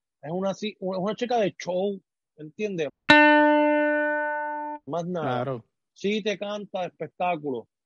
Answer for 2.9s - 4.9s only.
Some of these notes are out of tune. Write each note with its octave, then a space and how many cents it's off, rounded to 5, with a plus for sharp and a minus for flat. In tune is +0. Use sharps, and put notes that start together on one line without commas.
D4 +30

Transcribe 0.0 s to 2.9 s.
es una, es una chica de show, ¿entiendes?